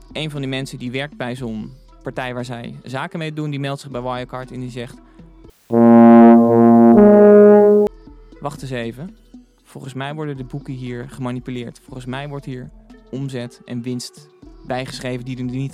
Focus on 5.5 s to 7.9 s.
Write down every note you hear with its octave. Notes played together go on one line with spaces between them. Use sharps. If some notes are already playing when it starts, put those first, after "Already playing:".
A#2
A#2
G#3